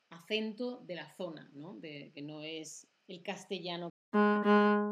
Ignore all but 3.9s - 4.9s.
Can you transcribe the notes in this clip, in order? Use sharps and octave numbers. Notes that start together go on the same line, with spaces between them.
G#3
G#3